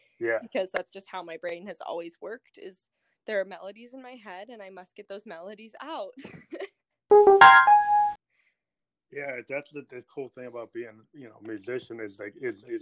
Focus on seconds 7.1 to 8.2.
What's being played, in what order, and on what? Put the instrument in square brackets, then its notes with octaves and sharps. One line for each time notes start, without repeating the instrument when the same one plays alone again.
[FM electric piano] G#4
G4
G5 A#5 C6 F6 G#6
G#5